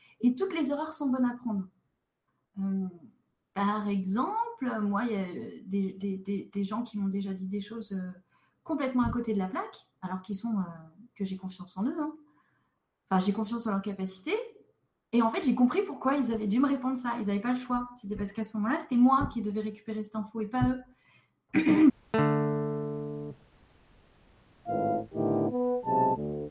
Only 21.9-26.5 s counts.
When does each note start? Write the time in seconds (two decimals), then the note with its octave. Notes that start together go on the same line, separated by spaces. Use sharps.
22.14 D3 A3
24.68 G#1 A2 D#3 F4 B4 F5
25.14 A2 D3 D#3 B3 E4 G4
25.50 B3
25.85 B1 C3 G#3 A5
26.16 D2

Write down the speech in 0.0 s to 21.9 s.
Et toutes les erreurs sont bonnes à prendre. Par exemple, moi, il y a des, gens qui m'ont déjà dit des choses euh, complètement à côté de la plaque, alors qu'ils sont euh, que j'ai confiance en eux. Hein. Enfin, j'ai confiance en leur capacité. Et en fait, j'ai compris pourquoi ils avaient dû me répondre ça. Ils n'avaient pas le choix. C'était parce qu'à ce moment-là, c'était moi qui devais récupérer cette info et pas eux.